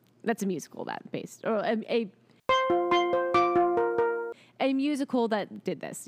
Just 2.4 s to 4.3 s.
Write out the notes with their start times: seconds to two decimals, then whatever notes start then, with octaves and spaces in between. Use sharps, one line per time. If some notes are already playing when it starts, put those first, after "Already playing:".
2.49 C5 C6
2.70 F4
2.91 F4 C6
3.13 C5
3.34 F4 D6
3.56 F4
3.77 A#4
3.98 A#4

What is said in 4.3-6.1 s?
a musical that did this.